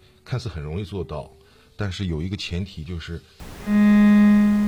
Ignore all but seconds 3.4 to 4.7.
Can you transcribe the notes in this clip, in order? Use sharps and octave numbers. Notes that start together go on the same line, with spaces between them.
G#3